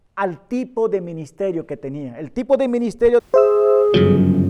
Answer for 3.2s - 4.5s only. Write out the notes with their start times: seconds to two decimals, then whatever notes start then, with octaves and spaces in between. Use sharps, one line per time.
3.34 G#4 C5 E5 E6
3.94 G1 F#2 C#3 F3 F#3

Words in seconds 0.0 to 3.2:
al tipo de ministerio que tenía. El tipo de ministerio